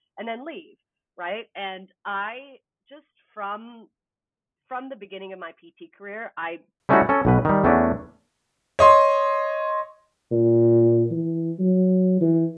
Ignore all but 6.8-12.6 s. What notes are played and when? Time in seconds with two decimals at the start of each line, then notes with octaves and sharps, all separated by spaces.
6.89 G3 A3 C#4 D#4 E4 F#4
7.09 C#4 A4
7.25 B1 B2 B4
7.45 D#3 G3
7.64 E2 A3 B3 C#4 D4
8.79 C#5 D#5 C6
10.31 A#2
11.11 E3
11.59 F#3
12.21 E3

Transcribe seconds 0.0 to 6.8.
and then leave, right? And I just from from the beginning of my PT career, I